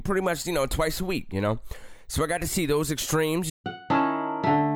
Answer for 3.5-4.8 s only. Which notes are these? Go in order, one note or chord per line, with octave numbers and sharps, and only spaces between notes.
F#5
D#3 C#4 E4 A5
D3 A3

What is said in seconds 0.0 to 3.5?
Pretty much, you know, twice a week, you know? So I got to see those extremes,